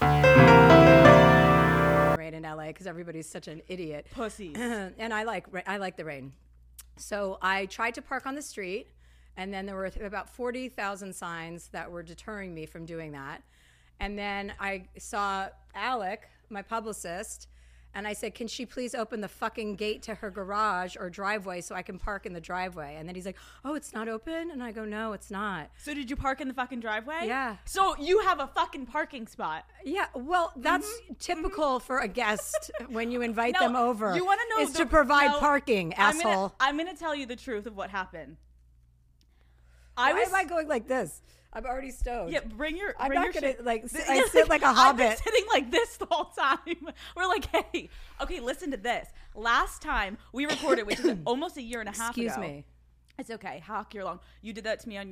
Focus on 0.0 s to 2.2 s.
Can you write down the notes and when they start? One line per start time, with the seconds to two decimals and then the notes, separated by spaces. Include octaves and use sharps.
0.01 D2
0.24 C5
0.36 C3 E3 A#3
0.48 A#4
0.70 D2 E4
0.87 C5
1.04 C3 E3 A#3 D5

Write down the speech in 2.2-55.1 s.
rain in LA because everybody's such an idiot. Pussies. and I like I like the rain. So I tried to park on the street, and then there were about forty thousand signs that were deterring me from doing that. And then I saw Alec, my publicist, and I said, "Can she please open the fucking gate to her garage or driveway so I can park in the driveway?" And then he's like, "Oh, it's not open," and I go, "No, it's not." So did you park in the fucking driveway? Yeah. So you have a fucking parking spot. Yeah, well, that's typical for a guest when you invite Mm-hmm. No, them over. You want to know is the- to provide no, parking, asshole. I'm gonna tell you the truth of what happened. I Why was. am I going like this? I'm already stoned. yeah, bring your. I'm bring not your gonna, shit. like, s- Th- I sit like a I've been hobbit. sitting like this the whole time. We're like, hey, okay, listen to this. Last time we recorded, which is almost a year and a half Excuse ago. me. It's okay. Hawk, you're long. You did that to me on